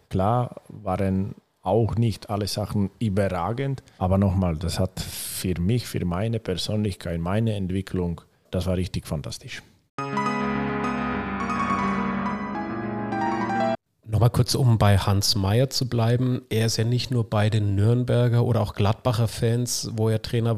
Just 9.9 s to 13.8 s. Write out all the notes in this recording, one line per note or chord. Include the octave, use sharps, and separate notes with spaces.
C#3 D#6
G#3 B5
B3 D#6
C#2
C#3
G#3
B3 D#6
C#2
G2
G3
A#3 C#6
D#6
G1 C#6
G2 C#6
B5
G3 C#6
A#3
G1
G#3 B5
C#4
E4 G#5
A#2
G#3
C#4
E4 G5
A#5
A#2
C#6
G3 B5
G5
A#3 E5